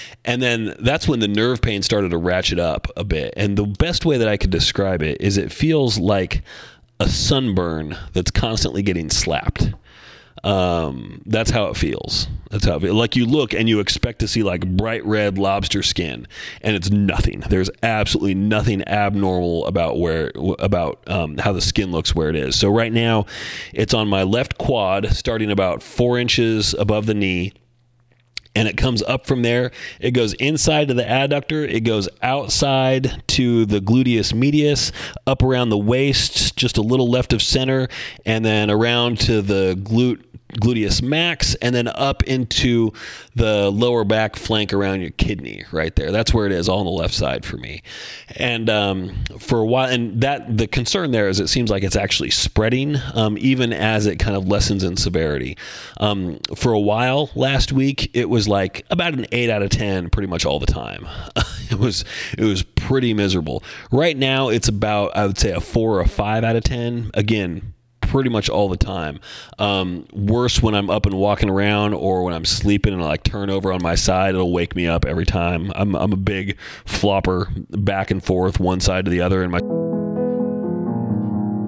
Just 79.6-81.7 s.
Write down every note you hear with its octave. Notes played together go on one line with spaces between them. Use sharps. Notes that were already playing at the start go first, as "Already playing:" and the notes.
Already playing: G#3 B3
E3
G#3
B3
G#3
F3
A#2
G#2
G#2